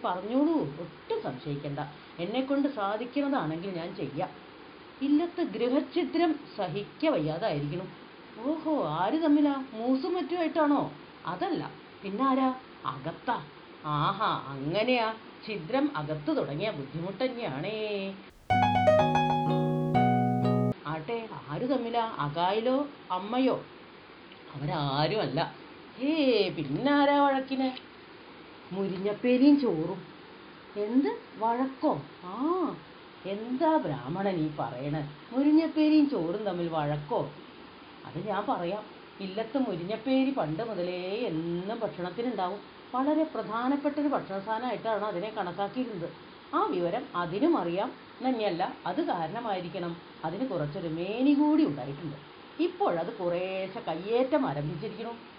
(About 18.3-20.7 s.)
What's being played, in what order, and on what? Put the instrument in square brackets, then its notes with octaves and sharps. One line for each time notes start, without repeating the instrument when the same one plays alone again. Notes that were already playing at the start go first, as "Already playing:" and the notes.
[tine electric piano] G#2 F#3 B3 [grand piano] F#5
[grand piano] G#5
F#5
D#5
[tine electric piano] D#3 B3 F#4 C#5 [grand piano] G#5
[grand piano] G#5
G#5
[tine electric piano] D#3 B3 F#4 C#5
[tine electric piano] B2 F#3 B3 G#4 D#5 [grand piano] F#5
[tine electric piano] B2 F#3 B3 G#4 D#5